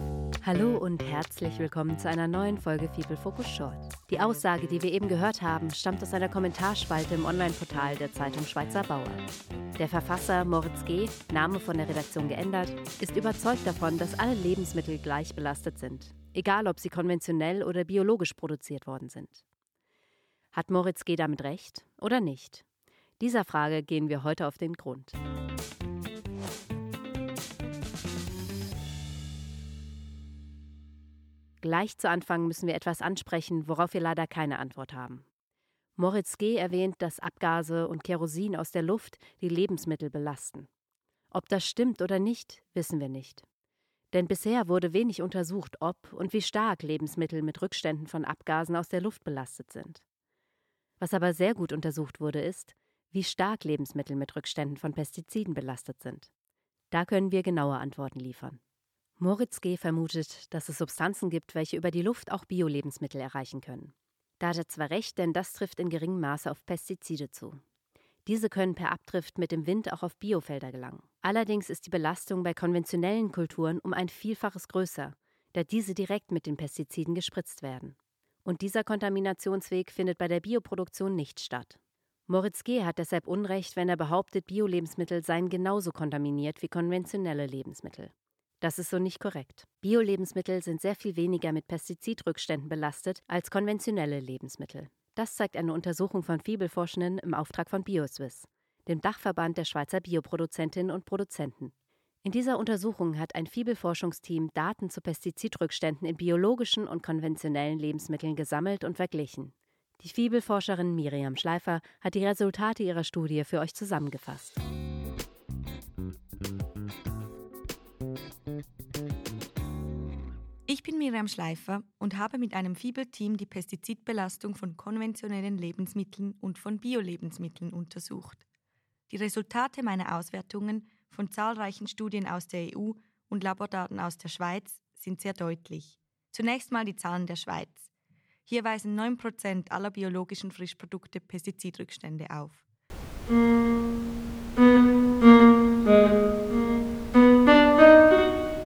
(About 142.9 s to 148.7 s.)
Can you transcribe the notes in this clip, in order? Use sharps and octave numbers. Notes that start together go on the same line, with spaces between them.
A#3
B3
A#3
G#3
A#3
B3
D4
D#4
F#4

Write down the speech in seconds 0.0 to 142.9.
Hallo und herzlich willkommen zu einer neuen Folge People Focus Short. Die Aussage, die wir eben gehört haben, stammt aus einer Kommentarspalte im Online-Portal der Zeitung Schweizer Bauer. Der Verfasser Moritz G., Name von der Redaktion geändert, ist überzeugt davon, dass alle Lebensmittel gleich belastet sind, egal ob sie konventionell oder biologisch produziert worden sind. Hat Moritz G. damit recht oder nicht? Dieser Frage gehen wir heute auf den Grund. Gleich zu Anfang müssen wir etwas ansprechen, worauf wir leider keine Antwort haben. Moritz G. erwähnt, dass Abgase und Kerosin aus der Luft die Lebensmittel belasten. Ob das stimmt oder nicht, wissen wir nicht. Denn bisher wurde wenig untersucht, ob und wie stark Lebensmittel mit Rückständen von Abgasen aus der Luft belastet sind. Was aber sehr gut untersucht wurde, ist, wie stark Lebensmittel mit Rückständen von Pestiziden belastet sind. Da können wir genaue Antworten liefern. Moritz G. vermutet, dass es Substanzen gibt, welche über die Luft auch Bio-Lebensmittel erreichen können. Da hat er zwar recht, denn das trifft in geringem Maße auf Pestizide zu. Diese können per Abdrift mit dem Wind auch auf Biofelder gelangen. Allerdings ist die Belastung bei konventionellen Kulturen um ein Vielfaches größer, da diese direkt mit den Pestiziden gespritzt werden. Und dieser Kontaminationsweg findet bei der Bioproduktion nicht statt. Moritz G. hat deshalb Unrecht, wenn er behauptet, Bio-Lebensmittel seien genauso kontaminiert wie konventionelle Lebensmittel. Das ist so nicht korrekt. Bio-Lebensmittel sind sehr viel weniger mit Pestizidrückständen belastet als konventionelle Lebensmittel. Das zeigt eine Untersuchung von Fibelforschenden im Auftrag von BioSwiss, dem Dachverband der Schweizer Bioproduzentinnen und Produzenten. In dieser Untersuchung hat ein Fibelforschungsteam Daten zu Pestizidrückständen in biologischen und konventionellen Lebensmitteln gesammelt und verglichen. Die Fibelforscherin Miriam Schleifer hat die Resultate ihrer Studie für euch zusammengefasst. Ich bin Miriam Schleifer und habe mit einem Fibel-Team die Pestizidbelastung von konventionellen Lebensmitteln und von Bio-Lebensmitteln untersucht. Die Resultate meiner Auswertungen von zahlreichen Studien aus der EU und Labordaten aus der Schweiz sind sehr deutlich. Zunächst mal die Zahlen der Schweiz. Hier weisen 9% aller biologischen Frischprodukte Pestizidrückstände auf.